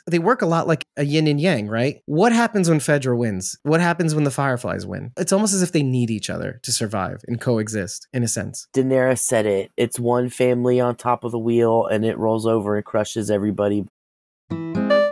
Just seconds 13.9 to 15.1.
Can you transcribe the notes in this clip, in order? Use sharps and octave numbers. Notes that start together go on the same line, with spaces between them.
E3 E4
G#3 C4
D5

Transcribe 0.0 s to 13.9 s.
They work a lot like a yin and yang, right? What happens when Fedra wins? What happens when the Fireflies win? It's almost as if they need each other to survive and coexist, in a sense. Daenerys said it. It's one family on top of the wheel and it rolls over and crushes everybody.